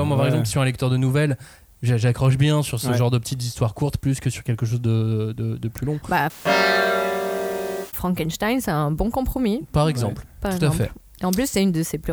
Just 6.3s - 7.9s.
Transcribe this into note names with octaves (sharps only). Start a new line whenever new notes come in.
F#2 G3 A#3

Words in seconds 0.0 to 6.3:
vois. Moi, par ouais. exemple, sur un lecteur de nouvelles, j'a- j'accroche bien sur ce Ouais. genre de petites histoires courtes plus que sur quelque chose de, de- de plus long. Bah,